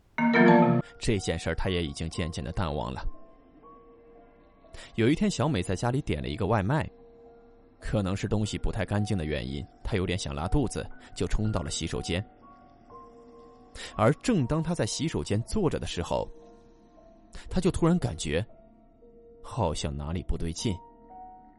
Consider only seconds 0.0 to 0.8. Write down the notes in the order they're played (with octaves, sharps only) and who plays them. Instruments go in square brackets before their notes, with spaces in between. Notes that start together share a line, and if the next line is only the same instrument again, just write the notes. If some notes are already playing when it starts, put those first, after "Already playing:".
[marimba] D#3 A#3
E3 F#3 A#3 B3 F4 A#4
F3 F#3 A#3 D5 A5
C3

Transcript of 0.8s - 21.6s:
这件事他也已经渐渐的淡忘了。有一天，小美在家里点了一个外卖。可能是东西不太干净的原因，他有点想拉肚子，就冲到了洗手间。而正当他在洗手间坐着的时候，他就突然感觉，好像哪里不对劲。